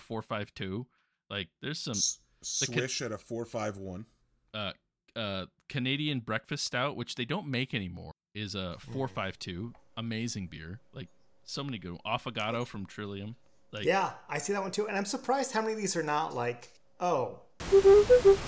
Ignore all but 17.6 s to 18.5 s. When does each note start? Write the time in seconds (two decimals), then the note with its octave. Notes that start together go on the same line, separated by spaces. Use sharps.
17.72 G4
17.84 G4
17.94 G#4
18.10 B4
18.25 G4